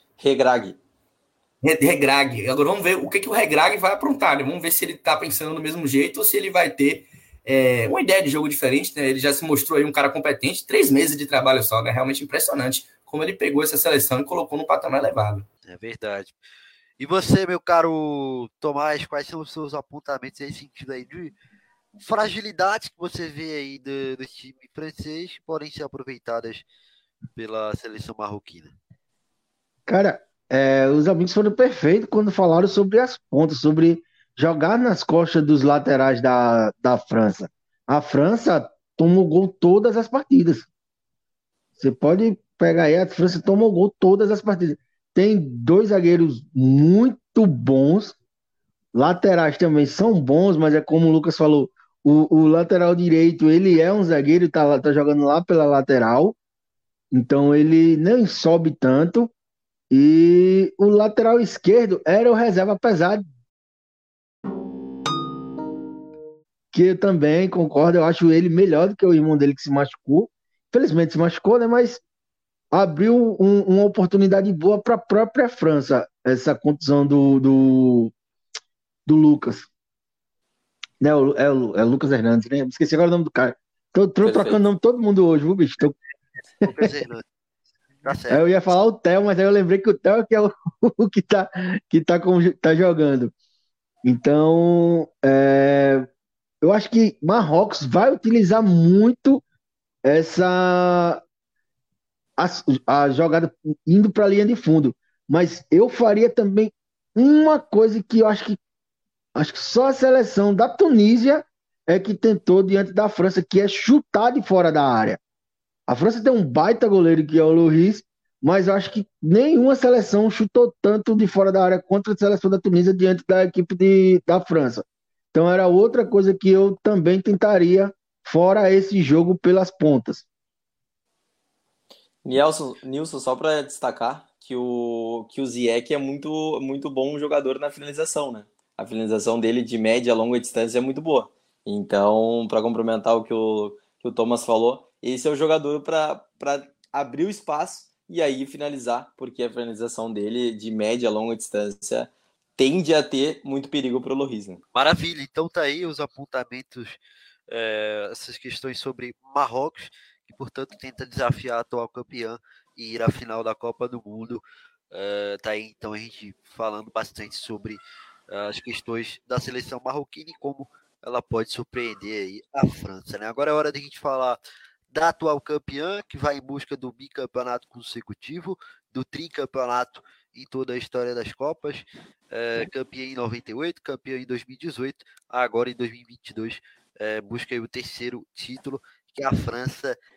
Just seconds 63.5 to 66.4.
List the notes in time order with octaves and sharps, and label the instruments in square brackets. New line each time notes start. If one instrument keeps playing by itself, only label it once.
[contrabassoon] C2 [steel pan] F#3 G3 A3
[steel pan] D3 E3 [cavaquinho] D#6
[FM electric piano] D#4 A#4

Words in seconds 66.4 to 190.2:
que eu também concordo, eu acho ele melhor do que o irmão dele que se machucou. Infelizmente se machucou, né? Mas abriu um, uma oportunidade boa para a própria França, essa contusão do, do, do Lucas. Não, é o, é o Lucas Hernandes, né? Esqueci agora o nome do cara. Tô, tô trocando nome todo mundo hoje, viu, bicho? Tô... Lucas Hernandes. Tá certo. Eu ia falar o Theo, mas aí eu lembrei que o Theo é que é o, o que, tá, que tá, com, tá jogando. Então, é, eu acho que Marrocos vai utilizar muito essa a, a jogada indo para a linha de fundo. Mas eu faria também uma coisa que eu acho que acho que só a seleção da Tunísia é que tentou diante da França, que é chutar de fora da área. A França tem um baita goleiro que é o Luiz, mas eu acho que nenhuma seleção chutou tanto de fora da área contra a seleção da Tunísia diante da equipe de, da França. Então era outra coisa que eu também tentaria, fora esse jogo pelas pontas. Nilson, Nilson só para destacar que o, que o Ziyech é muito, muito bom jogador na finalização, né? A finalização dele de média a longa distância é muito boa. Então, para complementar o que o, que o Thomas falou, esse é o jogador para abrir o espaço e aí finalizar, porque a finalização dele de média a longa distância tende a ter muito perigo para o Loris. Né? Maravilha, então tá aí os apontamentos, é, essas questões sobre Marrocos, que portanto tenta desafiar a atual campeã e ir à final da Copa do Mundo. É, tá aí então a gente falando bastante sobre é, as questões da seleção marroquina e como ela pode surpreender aí a França. Né? Agora é hora de a gente falar da atual campeã, que vai em busca do bicampeonato consecutivo, do tricampeonato em toda a história das Copas, é, campeã em 98, campeã em 2018, agora em 2022 é, busca o terceiro título, que é a França